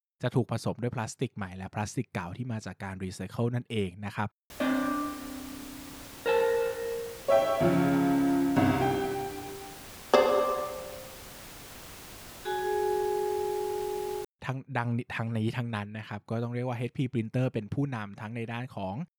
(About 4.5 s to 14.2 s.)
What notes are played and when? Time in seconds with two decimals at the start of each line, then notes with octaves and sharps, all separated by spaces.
4.60 C4 D4 D5 D#5
6.26 A#4 C5 A5
7.28 C#5 E5 G5
7.60 C#2 C#3 F3
8.56 G1 C2
8.80 G4 G5
10.14 C5 D5
12.45 F#4 G#4 G#5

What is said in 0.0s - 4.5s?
จะถูกผสมด้วยพลาสติกใหม่และพลาสติกเก่าที่มาจากการรีไซเคิลนั่นเองนะครับ